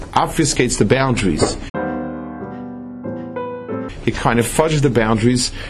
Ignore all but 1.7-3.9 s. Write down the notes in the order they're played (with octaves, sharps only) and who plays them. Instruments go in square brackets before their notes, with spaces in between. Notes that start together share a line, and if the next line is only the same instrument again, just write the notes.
[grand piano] D#2 D#3 G3 B3 C5
B2 G3 B3
A2 E3 G3 B3 C5
B4
A2 G3 C4 A4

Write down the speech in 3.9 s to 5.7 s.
he kind of fudges the boundaries,